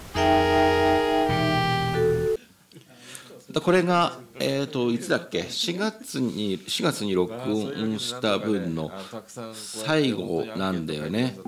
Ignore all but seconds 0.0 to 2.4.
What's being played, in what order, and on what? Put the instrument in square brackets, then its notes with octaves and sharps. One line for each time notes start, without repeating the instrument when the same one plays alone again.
[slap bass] F2 [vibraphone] D#4 E5 G5 [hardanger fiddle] G#4 A#4
[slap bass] E1 E2 A#2 [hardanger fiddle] G4
[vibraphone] F#4 A4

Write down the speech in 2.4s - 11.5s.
だこれが、えー、といつだっけ？4月に4月に録音した分の 最後なんだよね。